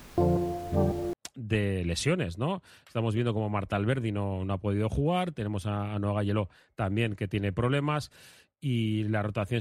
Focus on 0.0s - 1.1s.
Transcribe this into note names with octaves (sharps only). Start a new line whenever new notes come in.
F2 D3 F3 F4
F2 D3 G3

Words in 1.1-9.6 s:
de lesiones, ¿no? Estamos viendo como Marta Alberdi no, no ha podido jugar, tenemos a, a Noa Galleló también que tiene problemas y la rotación